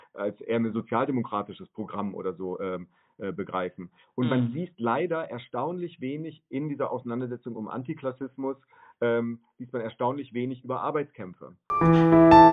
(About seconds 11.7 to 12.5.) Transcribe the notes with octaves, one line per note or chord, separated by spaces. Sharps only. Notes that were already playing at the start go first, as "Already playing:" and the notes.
Already playing: D6
E3
E4
A5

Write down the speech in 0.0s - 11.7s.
als eher ein sozialdemokratisches Programm oder so ähm, äh, begreifen. Und mhm. man sieht leider erstaunlich wenig in dieser Auseinandersetzung um Antiklassismus, ähm, sieht man erstaunlich wenig über Arbeitskämpfe.